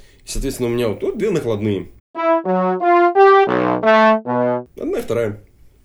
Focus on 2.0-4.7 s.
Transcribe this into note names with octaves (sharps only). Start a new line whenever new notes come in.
E4
F#3
F4
G4
B1
A3
B2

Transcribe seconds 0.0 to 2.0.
И, соответственно, у меня вот, вот две накладные.